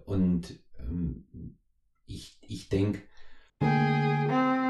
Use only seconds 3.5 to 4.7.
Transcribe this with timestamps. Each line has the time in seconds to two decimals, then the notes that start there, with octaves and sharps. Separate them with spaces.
3.61 D3 A3 A#3 G#4 G5
4.28 C4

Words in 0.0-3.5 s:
Und ähm, ich, ich denke,